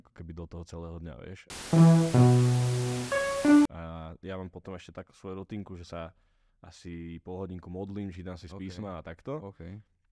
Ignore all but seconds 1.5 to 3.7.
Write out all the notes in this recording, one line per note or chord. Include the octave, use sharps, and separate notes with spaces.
E3
B2
C#5
D4